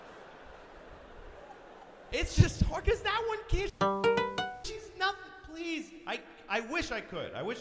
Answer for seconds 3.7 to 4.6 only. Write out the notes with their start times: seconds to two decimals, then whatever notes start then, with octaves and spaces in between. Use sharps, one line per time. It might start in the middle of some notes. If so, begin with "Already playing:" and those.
3.81 G3
4.04 A#4
4.17 B4
4.38 F#5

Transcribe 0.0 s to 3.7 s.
It's just hard because that one kid,